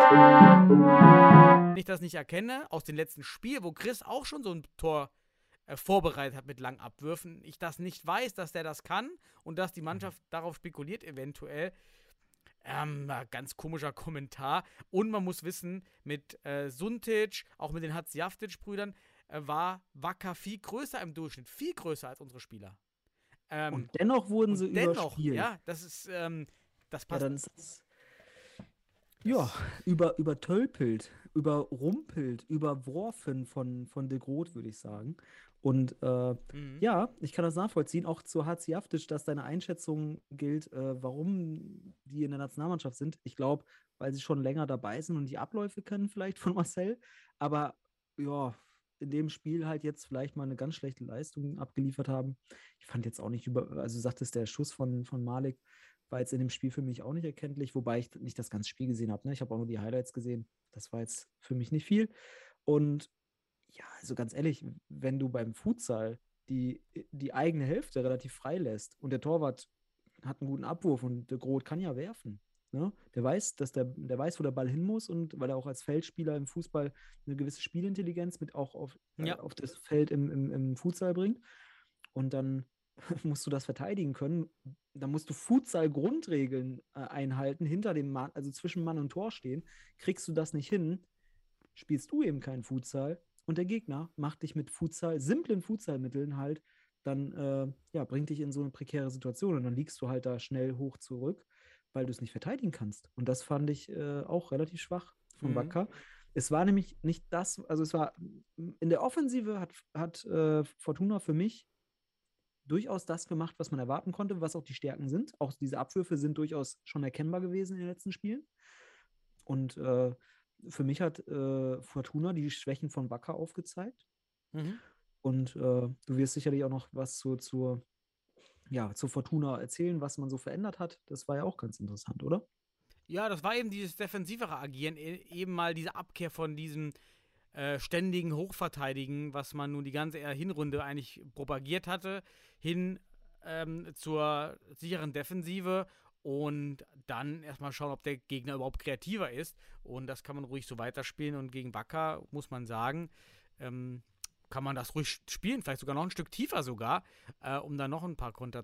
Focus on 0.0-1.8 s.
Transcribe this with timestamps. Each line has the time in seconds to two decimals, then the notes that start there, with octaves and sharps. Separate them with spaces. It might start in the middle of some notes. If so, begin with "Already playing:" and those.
Already playing: C4 D4
0.10 D3
0.40 F#3
0.69 D3 B3 C#4
1.01 F3
1.30 F3